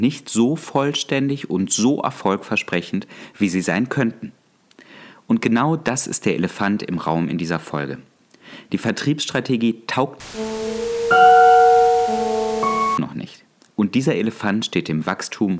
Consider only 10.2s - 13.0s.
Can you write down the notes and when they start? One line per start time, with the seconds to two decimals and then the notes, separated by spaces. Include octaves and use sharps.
10.35 A3
10.66 A#4
11.11 F#5 F6
12.08 A3
12.63 C#6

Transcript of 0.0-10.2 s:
nicht so vollständig und so erfolgversprechend, wie sie sein könnten. Und genau das ist der Elefant im Raum in dieser Folge. Die Vertriebsstrategie taugt